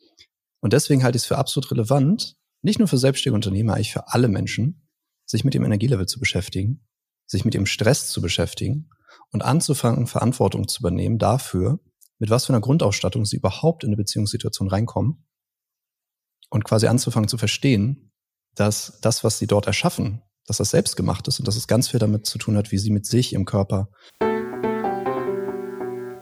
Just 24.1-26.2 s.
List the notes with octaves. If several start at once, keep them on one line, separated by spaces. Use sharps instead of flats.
B2 A3 A4
B2
A3 A4
B2 G3 G4
C3 C4
B2
G3
B2
B2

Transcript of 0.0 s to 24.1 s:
Und deswegen halte ich es für absolut relevant, nicht nur für selbstständige Unternehmer, eigentlich für alle Menschen, sich mit dem Energielevel zu beschäftigen, sich mit dem Stress zu beschäftigen und anzufangen, Verantwortung zu übernehmen dafür, mit was für einer Grundausstattung sie überhaupt in eine Beziehungssituation reinkommen und quasi anzufangen zu verstehen, dass das, was sie dort erschaffen, dass das selbst gemacht ist und dass es ganz viel damit zu tun hat, wie sie mit sich, ihrem Körper,